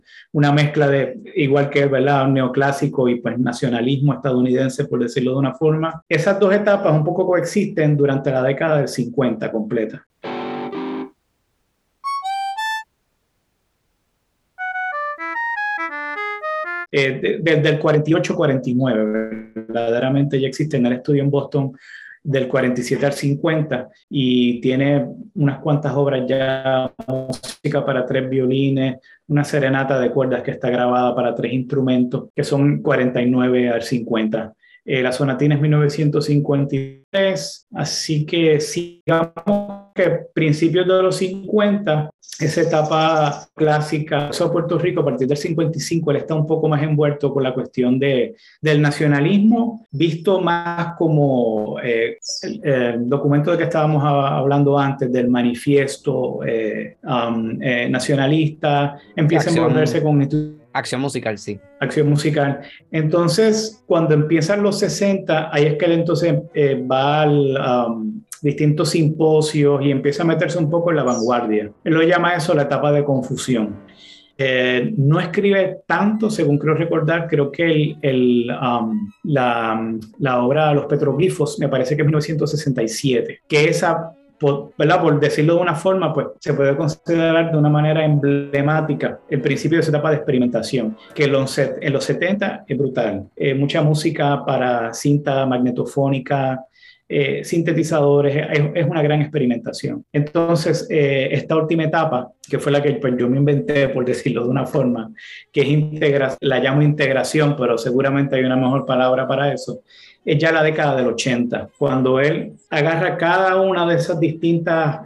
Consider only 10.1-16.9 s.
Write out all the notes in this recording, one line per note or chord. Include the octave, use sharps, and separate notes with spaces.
B3 D4 F4 G4 A4 C#5
C4 D#4 G4
C#6
G5
A5
F#5
F#5
D5
E4
A#5
G#5
E4
D4
G#4
D#5
F4